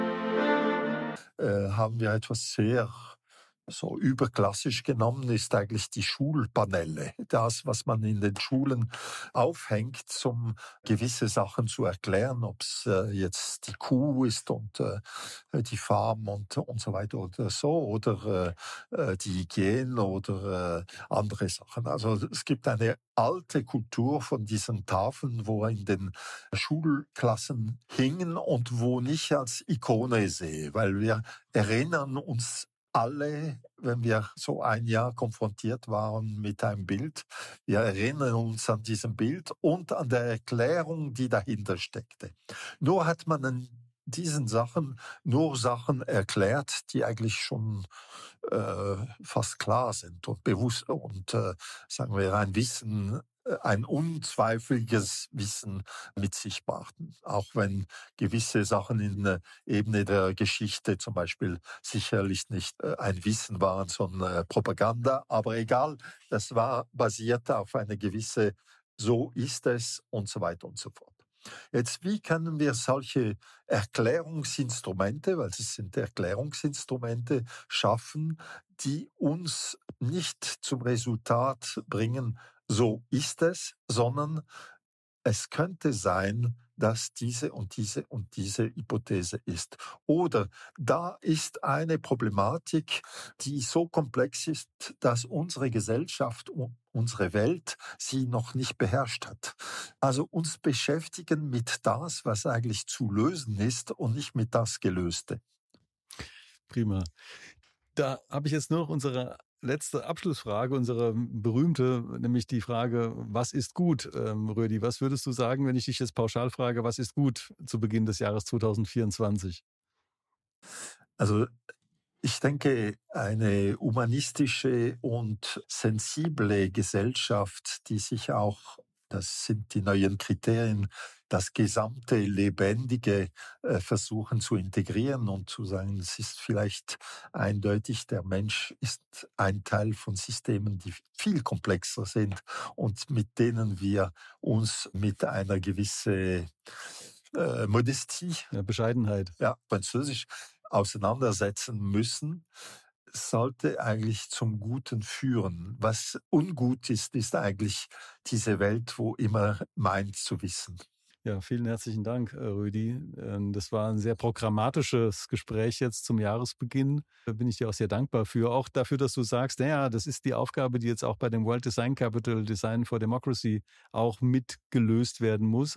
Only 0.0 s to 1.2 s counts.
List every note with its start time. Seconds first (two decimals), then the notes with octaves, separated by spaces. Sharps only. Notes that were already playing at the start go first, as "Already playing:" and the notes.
Already playing: F3 A3 C4
0.36 D4
0.84 D#3 A#3 D4